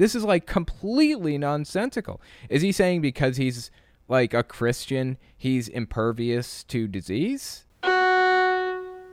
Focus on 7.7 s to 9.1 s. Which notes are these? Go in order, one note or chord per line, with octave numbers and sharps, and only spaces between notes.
F#4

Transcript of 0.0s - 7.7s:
This is like completely nonsensical. Is he saying because he's like a Christian, he's impervious to disease?